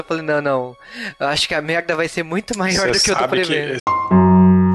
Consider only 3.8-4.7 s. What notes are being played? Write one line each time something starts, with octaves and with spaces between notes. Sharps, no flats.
C6
F#2